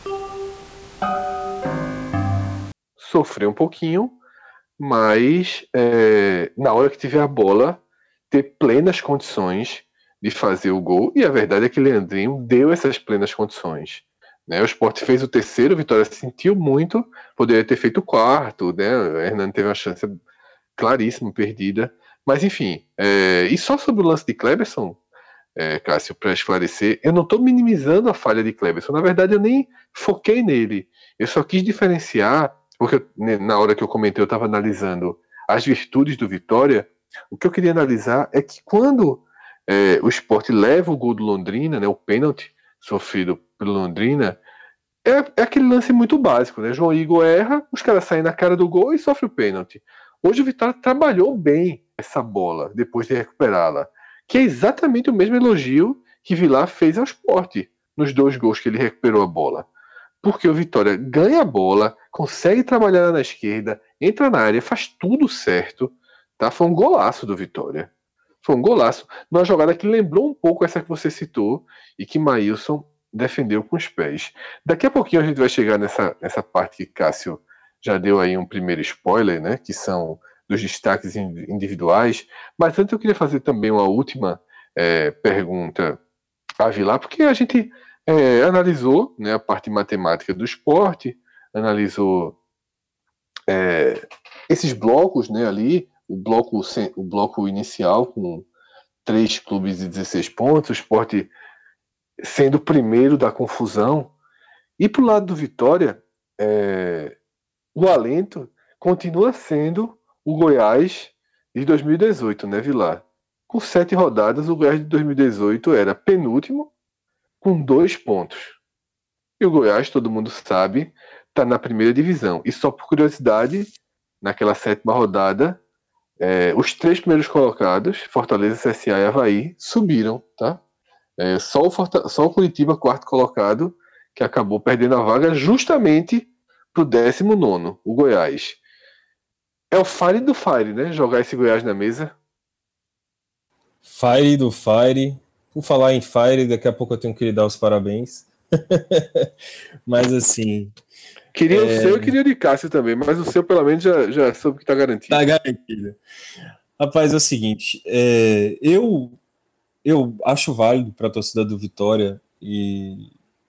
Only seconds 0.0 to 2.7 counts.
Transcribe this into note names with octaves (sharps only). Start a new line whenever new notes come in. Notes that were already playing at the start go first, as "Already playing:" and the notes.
G4
G3 F#5 D#6
G#1 C5
G2